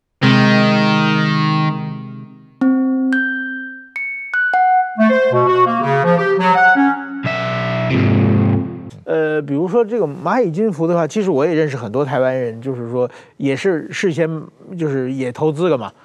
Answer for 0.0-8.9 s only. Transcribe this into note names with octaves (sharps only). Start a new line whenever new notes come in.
C3 D#3 G#3
C4
G6
C#7
F#6
F#5
A3
C5
B2
F#4
A#3
C#3
F3
G4
F#3
F#5
C#4
B1 E5
F2 G#2 C3